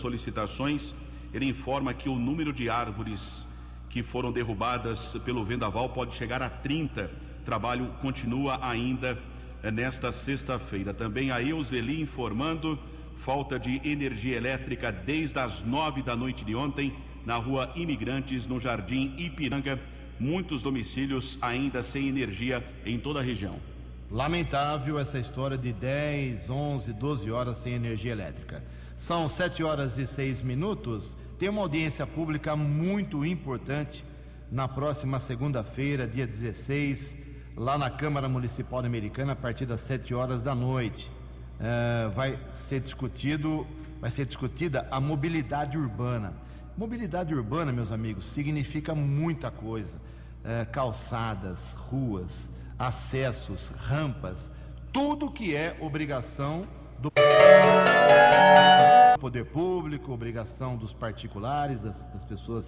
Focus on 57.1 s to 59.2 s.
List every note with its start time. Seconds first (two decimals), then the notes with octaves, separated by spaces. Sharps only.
57.16 D3 D5
57.30 D#5
57.40 F#3 E5
57.62 D3 E5
57.86 B3 F5
58.09 D3 G#5
58.32 F#3 G5
58.55 D3 F#5
58.79 B3